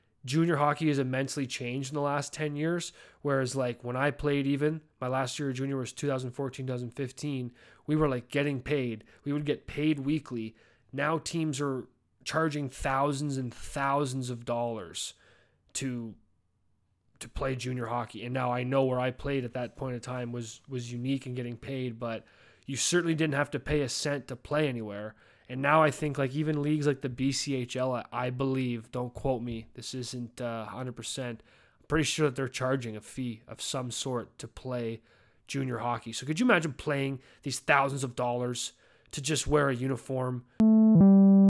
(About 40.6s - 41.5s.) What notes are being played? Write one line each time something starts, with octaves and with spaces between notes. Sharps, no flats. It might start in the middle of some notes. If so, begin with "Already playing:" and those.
Already playing: A3
E3
G3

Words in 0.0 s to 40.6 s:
junior hockey has immensely changed in the last 10 years. Whereas like when i played even my last year of junior was 2014 2015 we were like getting paid. We would get paid weekly. Now teams are charging thousands and thousands of dollars to to play junior hockey. And now i know where i played at that point in time was was unique in getting paid but you certainly didn't have to pay a cent to play anywhere and now I think like even leagues like the BCHL, I believe, don't quote me, this isn't uh, 100%. I'm pretty sure that they're charging a fee of some sort to play junior hockey. So could you imagine playing these thousands of dollars to just wear a uniform,